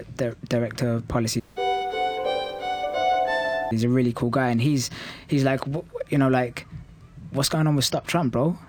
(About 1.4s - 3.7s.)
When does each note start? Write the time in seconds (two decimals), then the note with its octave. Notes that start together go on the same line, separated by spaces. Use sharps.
1.57 G4 B4 F#5
1.91 A4 C5 F#5
2.17 C5
2.25 B4 D5 G5
2.60 F#5
2.83 D5
2.94 C5 E5 F#5
3.11 C5 E5
3.27 C5 E5 A5
3.45 E5
3.53 F#5